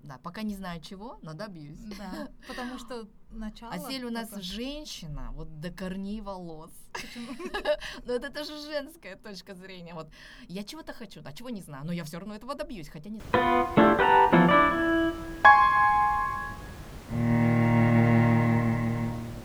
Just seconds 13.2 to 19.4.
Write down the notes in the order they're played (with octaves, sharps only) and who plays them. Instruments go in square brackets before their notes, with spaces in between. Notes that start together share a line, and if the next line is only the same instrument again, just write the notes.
[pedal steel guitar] B3 F4 B4
A3 D4 E4 F4 G4
G4 B4 F#5 A5 A#5
E3 F3 B3 E4 F4
D4 E4 D5
E4
[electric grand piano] G#5 C6 C#6 G#6
[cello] A#2 D#3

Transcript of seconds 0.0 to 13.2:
Да, пока не знаю чего, но добьюсь. Да, потому что начало... А Сель у нас это- женщина, вот до корней волос. Почему? Но это тоже женская точка зрения. Вот я чего-то хочу, да, чего не знаю, но я все равно этого добьюсь, хотя не